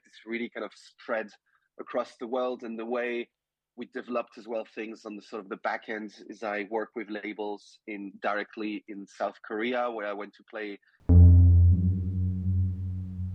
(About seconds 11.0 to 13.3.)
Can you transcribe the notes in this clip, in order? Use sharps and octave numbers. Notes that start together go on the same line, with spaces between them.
F2
G2
F#2
G2
F#2